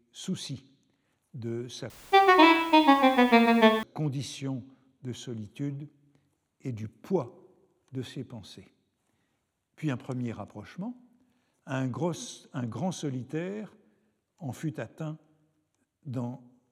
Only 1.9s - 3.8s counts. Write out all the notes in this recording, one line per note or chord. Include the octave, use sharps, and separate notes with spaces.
G4
F#4
D#4
E4
D#4
C#4
C4
B3
A#3
A#3
A3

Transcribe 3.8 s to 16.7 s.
condition de solitude et du poids de ses pensées. Puis un premier rapprochement, un, grand solitaire en fut atteint dans